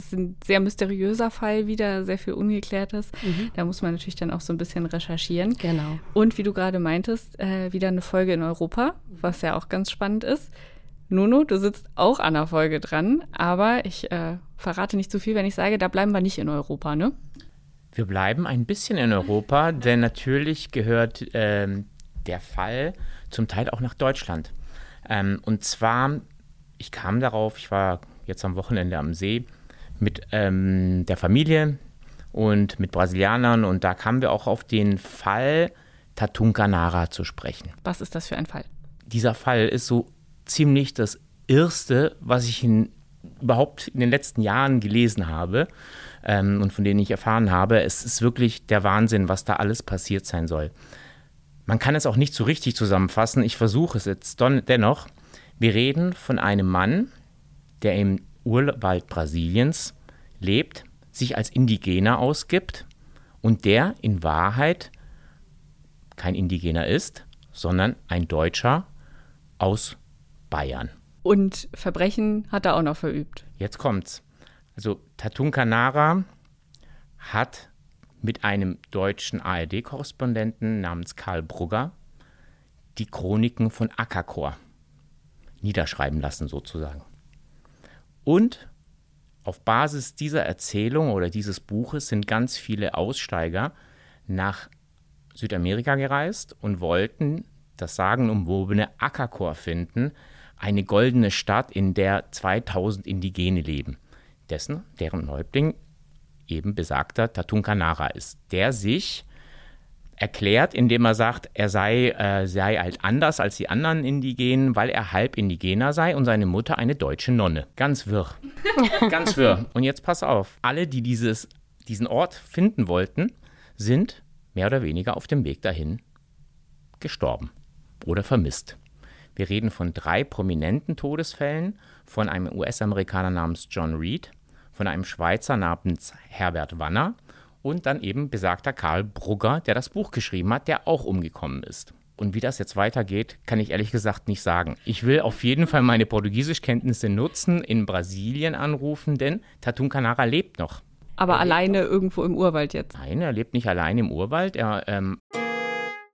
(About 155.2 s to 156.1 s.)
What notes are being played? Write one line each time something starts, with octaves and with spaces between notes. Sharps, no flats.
C#3 E3 A#3 G#4